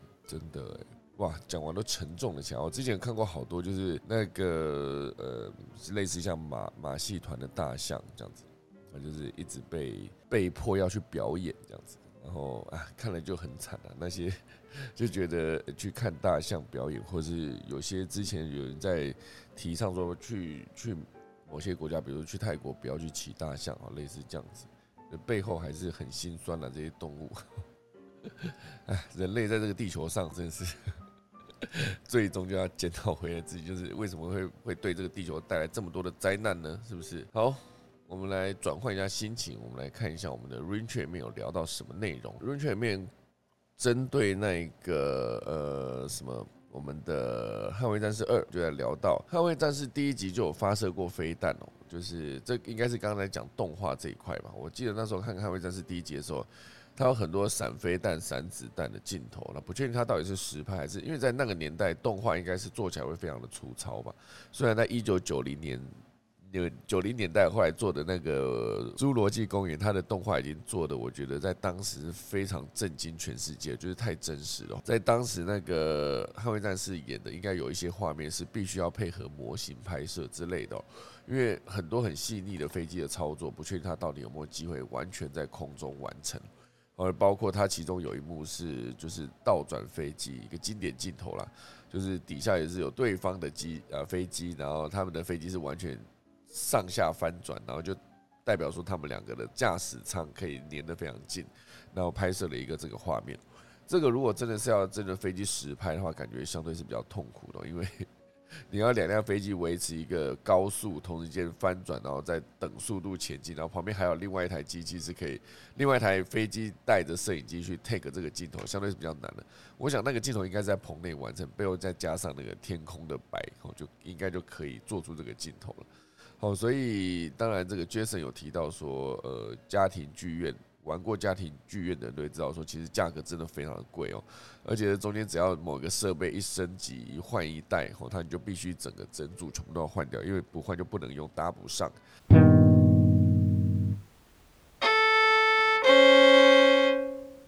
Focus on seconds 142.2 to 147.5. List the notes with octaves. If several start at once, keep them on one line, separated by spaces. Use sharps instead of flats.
G2 A#2 D#3 B3
A4
C#4 C5